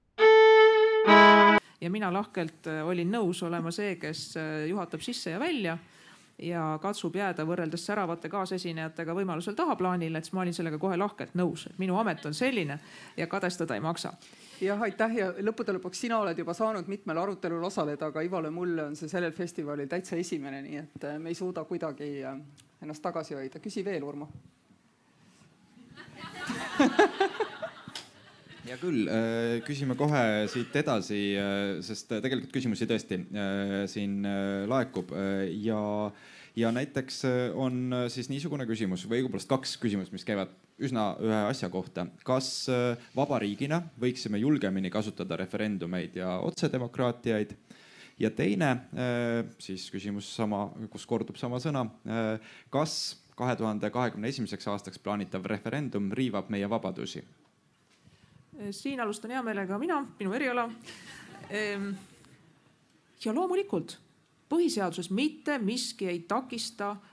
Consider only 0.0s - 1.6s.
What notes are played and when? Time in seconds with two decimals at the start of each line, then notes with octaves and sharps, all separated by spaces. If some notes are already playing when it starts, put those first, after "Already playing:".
0.19 A4
1.05 G#3 E4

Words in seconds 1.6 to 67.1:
ja mina lahkelt äh, olin nõus olema see, kes äh, juhatab sisse ja välja ja katsub jääda võrreldes säravate kaasesinejatega võimalusel tahaplaanile, et siis ma olin sellega kohe lahkelt nõus, et minu amet on selline ja kadestada ei maksa jah, aitäh ja lõppude lõpuks sina oled juba saanud mitmel arutelul osaleda, aga Ivale mulle on see sellel festivalil täitsa esimene, nii et äh, me ei suuda kuidagi ennast tagasi hoida. küsi veel, Urmo hea küll, äh, küsime kohe siit edasi, äh, sest tegelikult küsimusi tõesti äh, siin laekub ja, ja näiteks on siis niisugune küsimus või õigupoolest kaks küsimust, mis käivad üsna ühe asja kohta. kas vabariigina võiksime julgemini kasutada referendumeid ja otsedemokraatiaid? Ja teine äh, siis küsimus sama, kus kordub sama sõna. Äh, kas kahe tuhande kahekümne esimeseks aastaks plaanitav referendum riivab meie vabadusi? siin alustan hea meelega mina, minu eriala. Ehm, ja loomulikult põhiseaduses mitte miski ei takista